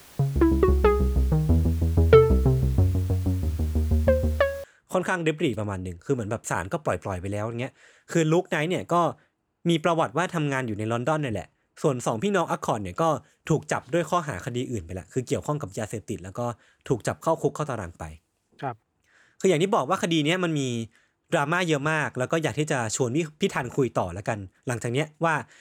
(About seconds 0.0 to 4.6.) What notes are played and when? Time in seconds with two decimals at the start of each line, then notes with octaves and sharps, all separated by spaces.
0.19 C#3
0.36 C#2
0.41 E4
0.51 C#2
0.63 F#4
0.68 C#2
0.84 C2 G#4
1.00 C2
1.16 C2
1.32 D#3
1.49 E2
1.65 E2
1.82 E2
1.97 E2
2.13 C3 A4
2.30 C2
2.46 C3
2.62 C2
2.78 F#2
2.95 F#2
3.10 F#2
3.26 F#2
3.43 D#2
3.59 D#2
3.75 D#2
3.91 D#2
4.07 D#2 C5
4.23 D#2
4.40 C#5